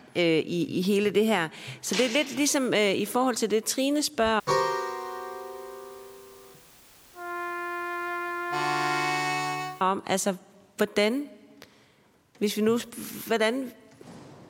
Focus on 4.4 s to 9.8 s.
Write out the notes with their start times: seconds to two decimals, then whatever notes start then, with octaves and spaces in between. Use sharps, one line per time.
4.47 B3 F#4 G4 A#4 C5
7.17 F4
8.53 D3 F#4